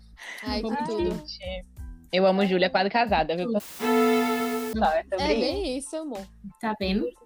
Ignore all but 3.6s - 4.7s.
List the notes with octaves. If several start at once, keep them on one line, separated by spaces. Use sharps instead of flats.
B3 A4 F5